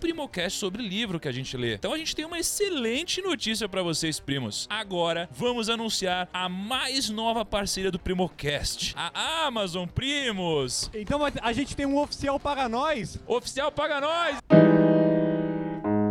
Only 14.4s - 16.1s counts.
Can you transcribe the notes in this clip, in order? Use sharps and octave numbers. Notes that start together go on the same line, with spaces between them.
E3 G3 G#3 D#4
G#2